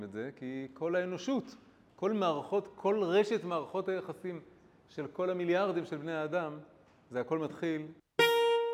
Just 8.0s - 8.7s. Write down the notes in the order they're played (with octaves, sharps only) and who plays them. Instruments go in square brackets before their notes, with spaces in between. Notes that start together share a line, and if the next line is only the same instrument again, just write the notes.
[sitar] A#4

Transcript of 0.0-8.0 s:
את זה? כי כל האנושות כל מערכות, כל רשת מערכות היחסים של כל המיליארדים של בני האדם, זה הכל מתחיל